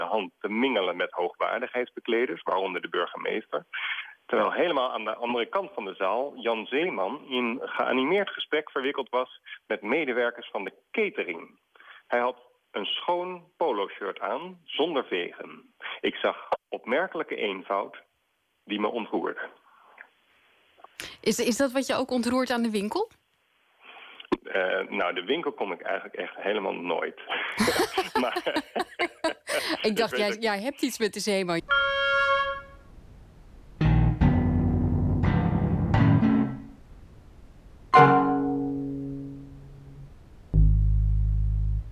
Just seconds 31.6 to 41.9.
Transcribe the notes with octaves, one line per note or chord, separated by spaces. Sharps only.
C#5 F6
A#1 D#3
G1 F2 C#3 B3
F1 C#2 G2 E3
F#2 A2 D#3 C#4
C3 A3 C#4
C#3 A#4 F#5 C6
G#1